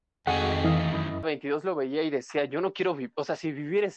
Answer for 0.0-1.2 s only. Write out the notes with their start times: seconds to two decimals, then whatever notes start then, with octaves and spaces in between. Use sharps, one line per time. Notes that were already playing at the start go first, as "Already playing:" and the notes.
0.27 F2 D#3 G#3 A3 F#4 G#4 F#5 G#5
0.65 E3 D#5 F5
0.92 F#2 E4 D#5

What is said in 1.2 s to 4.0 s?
22 lo veía y decía, yo no quiero vivir, o sea, si vivieres